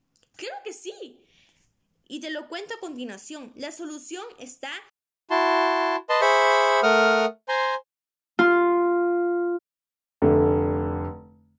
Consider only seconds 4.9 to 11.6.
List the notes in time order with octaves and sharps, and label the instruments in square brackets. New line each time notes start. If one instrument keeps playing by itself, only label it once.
[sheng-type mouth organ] E4 F#4 A5 C6
B4 D#5 A5 C6
G#4 C5 E5 B5 C#6
A3 A#4 F#5 D#6 F6
C5 G#5 A#5 C6
[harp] F4
[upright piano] F1 D3 A3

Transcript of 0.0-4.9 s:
Creo que sí. Y te lo cuento a continuación. La solución está